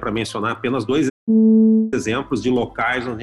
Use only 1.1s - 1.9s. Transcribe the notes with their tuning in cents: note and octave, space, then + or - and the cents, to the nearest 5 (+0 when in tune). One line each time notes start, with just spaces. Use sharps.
A3 +5